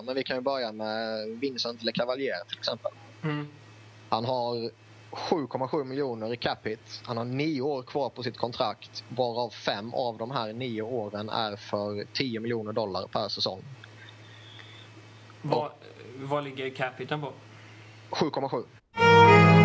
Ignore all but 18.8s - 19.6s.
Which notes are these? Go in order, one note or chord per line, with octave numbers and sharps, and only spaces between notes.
G#2 E3 G3 A#4
G#4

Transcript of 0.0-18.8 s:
Men vi kan ju börja med Vincent LeCavalier till exempel. Mm. Han har 7,7 miljoner i cap hit. Han har nio år kvar på sitt kontrakt varav fem av de här nio åren är för 10 miljoner dollar per säsong. Vad, vad ligger capiten på? 7,7.